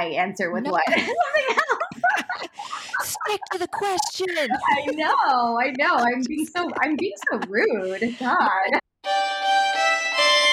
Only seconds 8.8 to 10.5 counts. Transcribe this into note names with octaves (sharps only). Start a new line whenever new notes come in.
D5 G5
G5
E5
D5 C6